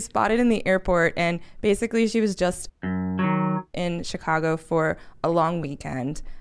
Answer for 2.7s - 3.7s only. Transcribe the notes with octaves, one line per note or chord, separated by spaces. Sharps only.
F#2
D#3 F#3